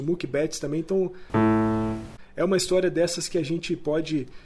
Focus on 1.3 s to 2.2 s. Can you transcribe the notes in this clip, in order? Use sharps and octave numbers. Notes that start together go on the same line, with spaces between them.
A2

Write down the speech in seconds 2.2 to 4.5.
é uma história dessas que a gente pode